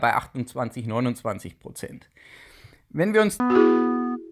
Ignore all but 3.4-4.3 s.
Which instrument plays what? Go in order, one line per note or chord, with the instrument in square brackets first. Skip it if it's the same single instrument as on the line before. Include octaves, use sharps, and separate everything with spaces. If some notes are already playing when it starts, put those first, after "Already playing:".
Already playing: [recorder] B3
[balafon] F#4
E4 G#4